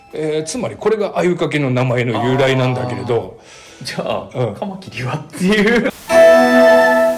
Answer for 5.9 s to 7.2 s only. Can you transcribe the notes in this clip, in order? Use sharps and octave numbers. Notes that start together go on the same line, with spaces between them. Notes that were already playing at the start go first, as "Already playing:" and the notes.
B3 E4 F#4 E5 A5